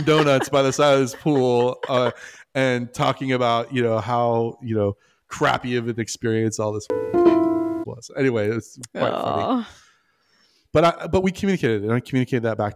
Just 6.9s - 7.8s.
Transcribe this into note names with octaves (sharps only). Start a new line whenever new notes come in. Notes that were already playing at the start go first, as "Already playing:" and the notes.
Already playing: A4 B4
F4
E4